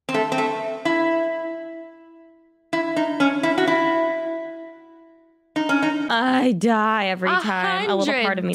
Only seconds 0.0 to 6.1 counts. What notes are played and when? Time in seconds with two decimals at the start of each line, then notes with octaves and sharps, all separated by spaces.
0.09 C4
0.14 A3
0.32 C4
0.38 A3
0.85 E4
2.73 E4
2.96 D#4
3.20 C#4
3.43 E4
3.58 F#4
3.67 E4
5.56 D#4
5.69 C#4
5.83 D#4